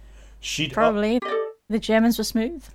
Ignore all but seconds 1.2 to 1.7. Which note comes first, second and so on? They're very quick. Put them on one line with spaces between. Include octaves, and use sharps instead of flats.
G4 D#5 D5 A4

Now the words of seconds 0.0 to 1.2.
she'd probably.